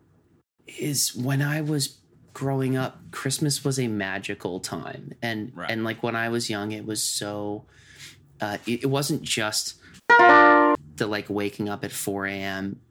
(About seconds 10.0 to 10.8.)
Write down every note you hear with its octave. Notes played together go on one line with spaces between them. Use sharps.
A#4
F4
D4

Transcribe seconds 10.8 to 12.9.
the like waking up at 4 a.m.